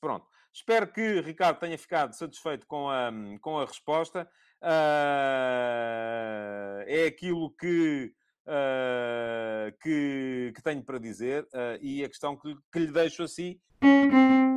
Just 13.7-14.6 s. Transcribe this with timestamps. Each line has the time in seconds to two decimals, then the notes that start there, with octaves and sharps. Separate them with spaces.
13.82 C#4
14.12 C4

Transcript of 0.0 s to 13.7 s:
Pronto. Espero que Ricardo tenha ficado satisfeito com a, com a resposta. Uh, é aquilo que uh, que, que, tenho para dizer uh, e a questão que, que, lhe deixo assim,